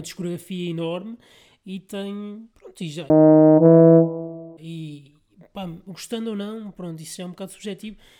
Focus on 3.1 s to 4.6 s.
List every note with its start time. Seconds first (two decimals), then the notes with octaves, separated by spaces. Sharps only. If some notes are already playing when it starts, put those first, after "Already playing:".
Already playing: D#3
3.60 E3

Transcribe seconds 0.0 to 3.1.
discografia enorme e tem, pronto, e já,